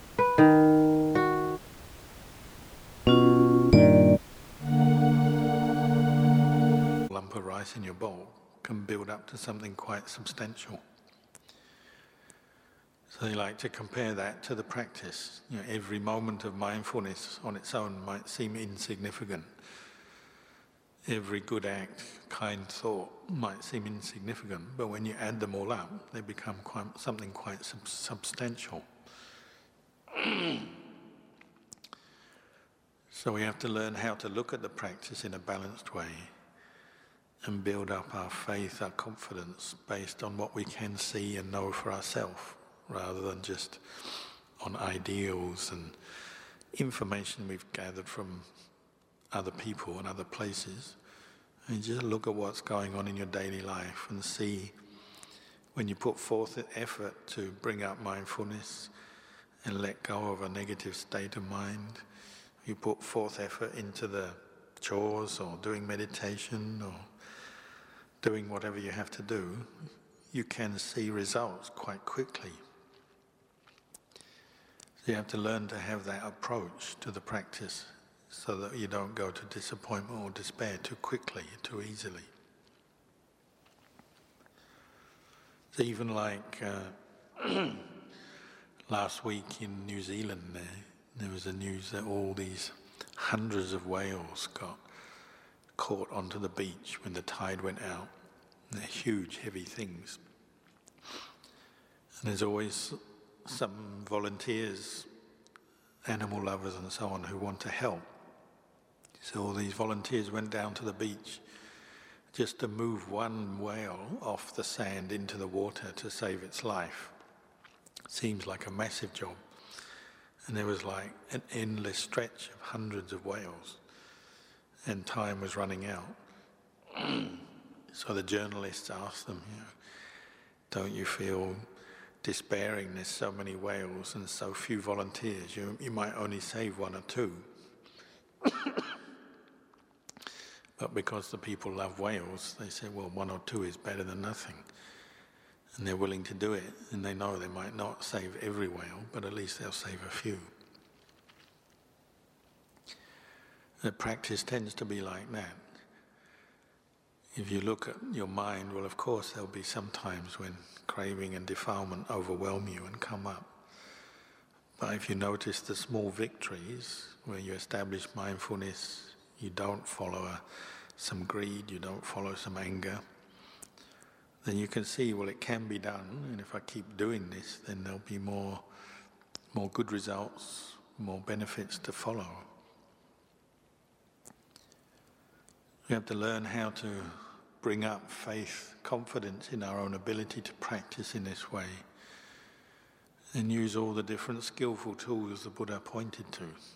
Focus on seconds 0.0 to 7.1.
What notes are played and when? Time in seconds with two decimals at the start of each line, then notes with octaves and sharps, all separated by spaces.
0.19 B4
0.38 D#3
1.15 F#4
3.07 B2 C#4 F4
3.73 G2 A#2 D#3 D5
4.59 D3 A#3 F#5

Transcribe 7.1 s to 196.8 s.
lump of rice in your bowl can build up to something quite substantial. So they like to compare that to the practice. You know, every moment of mindfulness on its own might seem insignificant. Every good act, kind thought might seem insignificant, but when you add them all up, they become quite, something quite sub- substantial. so we have to learn how to look at the practice in a balanced way and build up our faith, our confidence based on what we can see and know for ourselves, rather than just on ideals and information we've gathered from other people and other places. And just look at what's going on in your daily life and see when you put forth effort to bring up mindfulness and let go of a negative state of mind, you put forth effort into the chores or doing meditation or doing whatever you have to do, you can see results quite quickly. You have to learn to have that approach to the practice so that you don't go to disappointment or despair too quickly, too easily. Even like uh, last week in New Zealand, there, there was a news that all these hundreds of whales got caught onto the beach when the tide went out. They're huge, heavy things. And there's always some volunteers, animal lovers and so on, who want to help. So all these volunteers went down to the beach just to move one whale off the sand into the water to save its life. Seems like a massive job. And there was like an endless stretch of hundreds of whales, and time was running out. so the journalists asked them, you know, don't you feel despairing? There's so many whales and so few volunteers. You, you might only save one or two. but because the people love whales, they say, well, one or two is better than nothing and they're willing to do it, and they know they might not save every whale, but at least they'll save a few. The practice tends to be like that. If you look at your mind, well, of course, there'll be some times when craving and defilement overwhelm you and come up. But if you notice the small victories where you establish mindfulness, you don't follow a, some greed, you don't follow some anger, then you can see, well, it can be done, and if I keep doing this, then there'll be more, more good results, more benefits to follow. We have to learn how to bring up faith, confidence in our own ability to practice in this way, and use all the different skillful tools the Buddha pointed to